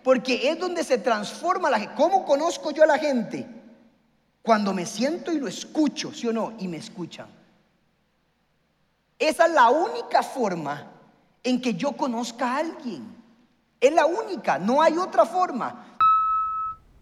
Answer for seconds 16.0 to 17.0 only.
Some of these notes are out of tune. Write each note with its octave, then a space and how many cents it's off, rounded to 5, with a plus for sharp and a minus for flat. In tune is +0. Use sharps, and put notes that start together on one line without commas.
E6 -30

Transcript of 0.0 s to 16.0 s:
Porque es donde se transforma la gente. ¿Cómo conozco yo a la gente? Cuando me siento y lo escucho, ¿sí o no? Y me escuchan. Esa es la única forma en que yo conozca a alguien. Es la única, no hay otra forma.